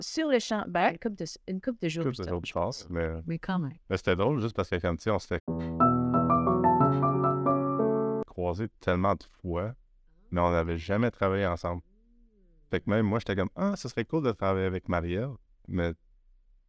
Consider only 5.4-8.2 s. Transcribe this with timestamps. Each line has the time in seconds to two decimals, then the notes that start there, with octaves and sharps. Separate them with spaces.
5.48 E2
5.80 B2 E6
6.14 E2 E6
6.30 D6
6.46 F#3 C#6
6.64 A5
6.80 C#3 E6
7.03 D6
7.13 F#3
7.24 E6
7.46 C#4 D6
7.79 A3